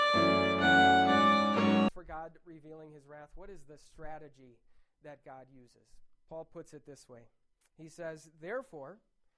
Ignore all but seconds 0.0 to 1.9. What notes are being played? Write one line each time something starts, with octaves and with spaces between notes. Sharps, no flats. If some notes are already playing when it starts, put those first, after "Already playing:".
Already playing: D5
F#2 E3 A3 C#4 E4
F#2 E3 A3 C#4 E4 F#5
G#2 F#3 C#4 D5
G#2 F#3 C#4 C#5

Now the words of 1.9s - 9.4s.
for God revealing his wrath. What is the strategy that God uses? Paul puts it this way He says, Therefore,